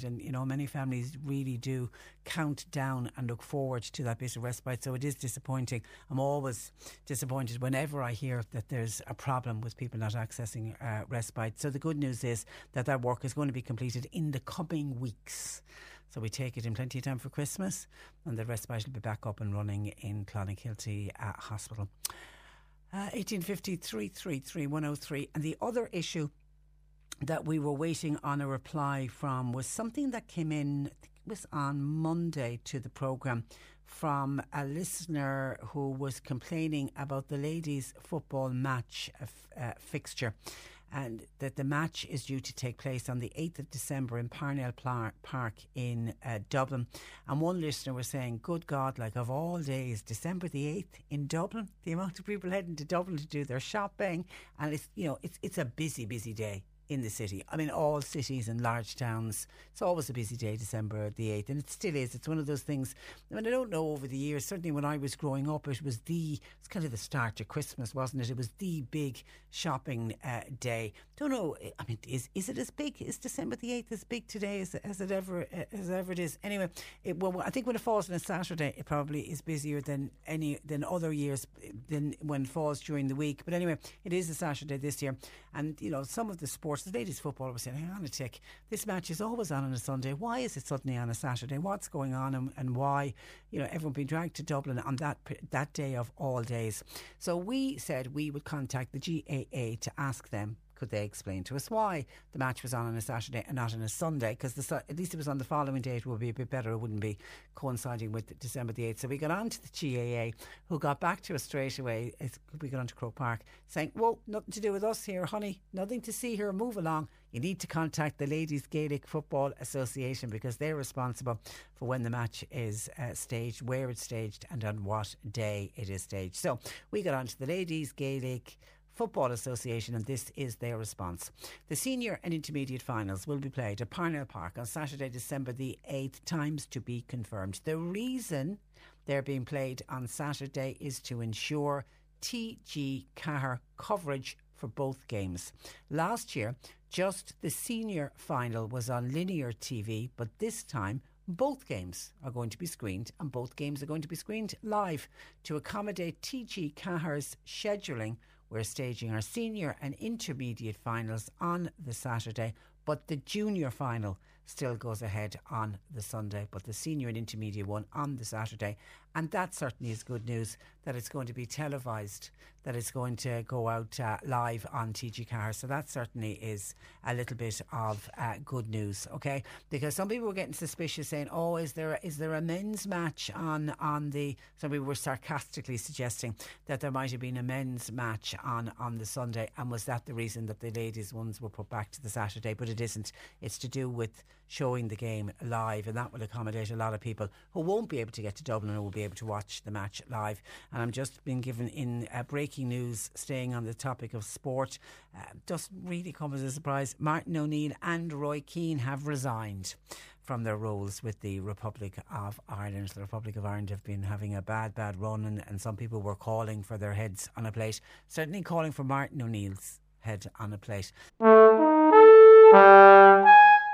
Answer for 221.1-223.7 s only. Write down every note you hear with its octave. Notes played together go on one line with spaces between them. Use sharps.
A3
D#4
A4
G3
G#5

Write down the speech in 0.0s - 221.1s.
And you know, many families really do count down and look forward to that bit of respite. So it is disappointing. I'm always disappointed whenever I hear that there's a problem with people not accessing uh, respite. So the good news is that that work is going to be completed in the coming weeks. So we take it in plenty of time for Christmas, and the respite will be back up and running in Clonakilty uh, Hospital. Uh, 1850 103. And the other issue that we were waiting on a reply from was something that came in, was on Monday to the programme from a listener who was complaining about the ladies' football match uh, fixture and that the match is due to take place on the 8th of December in Parnell Park in uh, Dublin. And one listener was saying, Good God, like of all days, December the 8th in Dublin, the amount of people heading to Dublin to do their shopping. And it's, you know, it's, it's a busy, busy day in the city. I mean, all cities and large towns. It's always a busy day, December the 8th, and it still is. It's one of those things. I mean, I don't know over the years, certainly when I was growing up, it was the, it's kind of the start of Christmas, wasn't it? It was the big shopping uh, day. Don't know, I mean, is is it as big? Is December the 8th as big today as, as it ever as ever it is? Anyway, it, well, I think when it falls on a Saturday, it probably is busier than any than other years than when it falls during the week. But anyway, it is a Saturday this year, and you know some of the sports sports, the ladies' football was saying, hang on a tick, this match is always on on a Sunday. Why is it suddenly on a Saturday? What's going on and, and why, you know, everyone being dragged to Dublin on that, that day of all days? So we said we would contact the GAA to ask them could they explain to us why the match was on on a Saturday and not on a Sunday? Because at least it was on the following day, it would be a bit better. It wouldn't be coinciding with December the 8th. So we got on to the GAA, who got back to us straight away. We got on to Croke Park saying, Well, nothing to do with us here, honey. Nothing to see here. Move along. You need to contact the Ladies Gaelic Football Association because they're responsible for when the match is uh, staged, where it's staged, and on what day it is staged. So we got on to the Ladies Gaelic Football Association, and this is their response. The senior and intermediate finals will be played at Parnell Park on Saturday, December the 8th, times to be confirmed. The reason they're being played on Saturday is to ensure TG4 coverage for both games. Last year, just the senior final was on linear TV, but this time both games are going to be screened and both games are going to be screened live to accommodate TG4's scheduling we're staging our senior and intermediate finals on the Saturday, but the junior final still goes ahead on the Sunday, but the senior and intermediate one on the Saturday. And that certainly is good news that it's going to be televised, that it's going to go out uh, live on TG4. So that certainly is a little bit of uh, good news, okay? Because some people were getting suspicious saying, oh, is there, is there a men's match on, on the. Some people were sarcastically suggesting that there might have been a men's match on, on the Sunday. And was that the reason that the ladies' ones were put back to the Saturday? But it isn't. It's to do with showing the game live, and that will accommodate a lot of people who won't be able to get to Dublin and will be able to watch the match live. And I'm just being given in uh, breaking news, staying on the topic of sport, uh, just really comes as a surprise. Martin O'Neill and Roy Keane have resigned from their roles with the Republic of Ireland. The Republic of Ireland have been having a bad, bad run, and, and some people were calling for their heads on a plate. Certainly calling for Martin O'Neill's head on a plate.